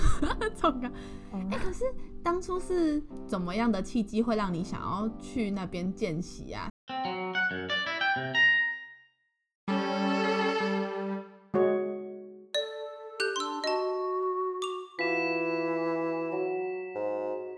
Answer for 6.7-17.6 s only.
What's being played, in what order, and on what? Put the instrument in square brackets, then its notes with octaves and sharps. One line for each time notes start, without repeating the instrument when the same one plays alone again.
[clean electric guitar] C4
F#3
F#5
F#2
D5
E4
G5
C3
A#5
[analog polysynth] G3 C#4 [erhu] A4
[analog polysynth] G3
[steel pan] G#3 F#4 C#5
[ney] A4 [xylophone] D5
[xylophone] G4 F#6 G6
[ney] D4 [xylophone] C6 E6
[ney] F#4 [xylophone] D#5 A5
[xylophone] D6 F7
[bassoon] E3 [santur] F4 F#4 C6 [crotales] B6 E7
[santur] F#3
[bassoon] G#2